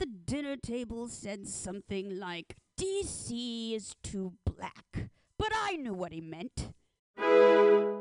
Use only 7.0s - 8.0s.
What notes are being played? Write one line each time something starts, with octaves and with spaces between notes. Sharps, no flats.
G#3 E4 G#4 B4